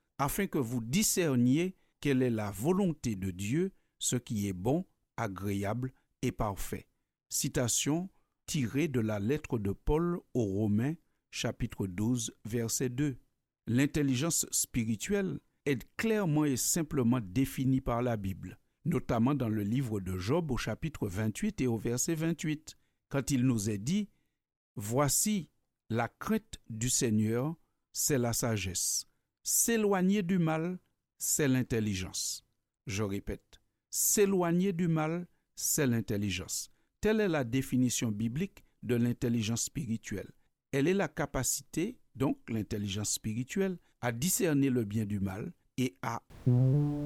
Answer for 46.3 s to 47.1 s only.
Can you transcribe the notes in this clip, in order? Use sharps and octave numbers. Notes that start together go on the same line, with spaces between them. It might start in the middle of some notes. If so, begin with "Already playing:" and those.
B2
C3
D3